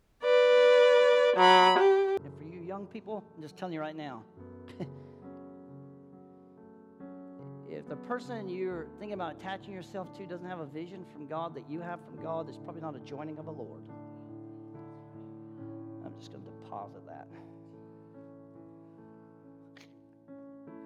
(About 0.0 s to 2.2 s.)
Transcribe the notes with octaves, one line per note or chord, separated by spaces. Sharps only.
B4 D5
F#3 B5
G4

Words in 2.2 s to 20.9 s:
for you young people, I'm just telling you right now. if the person you're thinking about attaching yourself to doesn't have a vision from God that you have from God, it's probably not a joining of a Lord. I'm just going to deposit that.